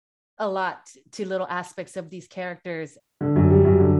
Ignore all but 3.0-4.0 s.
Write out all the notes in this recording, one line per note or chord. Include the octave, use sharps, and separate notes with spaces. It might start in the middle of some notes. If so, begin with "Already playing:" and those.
D3
F#2
G3
F#2
D3